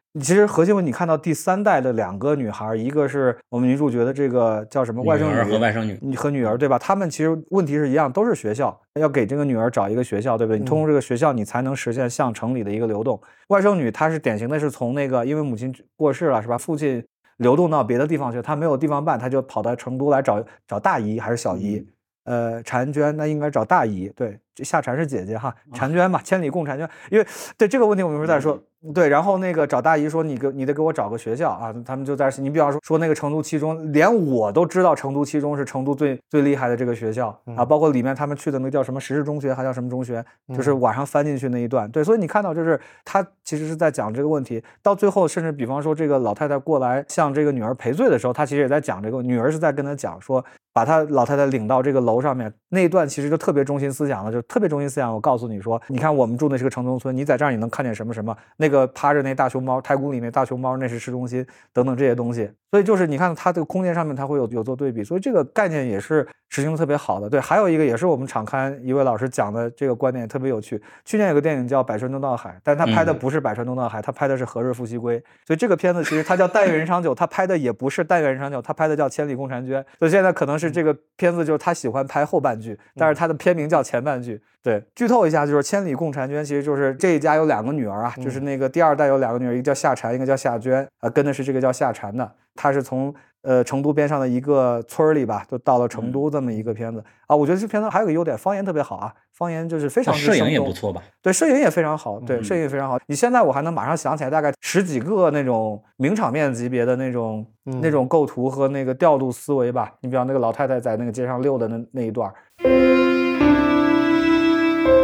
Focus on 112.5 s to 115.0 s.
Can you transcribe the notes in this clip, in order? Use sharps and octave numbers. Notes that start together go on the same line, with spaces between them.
C4 F4
D4 E4
C5